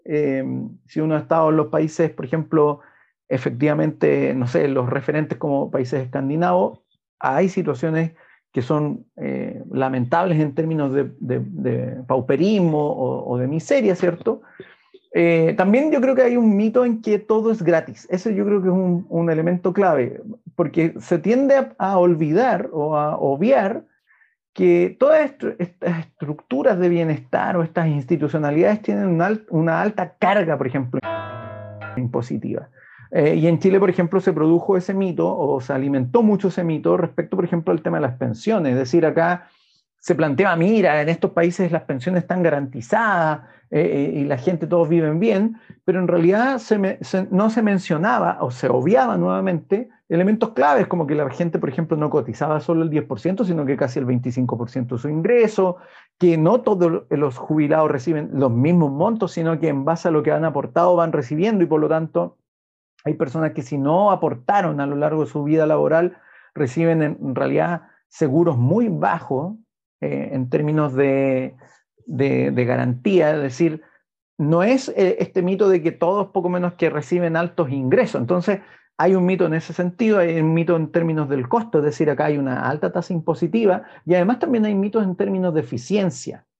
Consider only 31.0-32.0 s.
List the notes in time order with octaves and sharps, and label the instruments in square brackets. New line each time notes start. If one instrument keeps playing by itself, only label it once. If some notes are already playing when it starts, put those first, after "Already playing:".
[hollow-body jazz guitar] G#2 [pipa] D#3 A#3 E4
[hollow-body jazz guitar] G#2
A#2
G#2
[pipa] D#3 G3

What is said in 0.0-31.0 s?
si uno ha estado en los países, por ejemplo, efectivamente, no sé, los referentes como países escandinavos, hay situaciones que son eh, lamentables en términos de, pauperismo o, de miseria, ¿cierto? Eh, también yo creo que hay un mito en que todo es gratis. Ese yo creo que es un, elemento clave, porque se tiende a, olvidar o a obviar que todas estas estructuras de bienestar o estas institucionalidades tienen una alta carga, por ejemplo,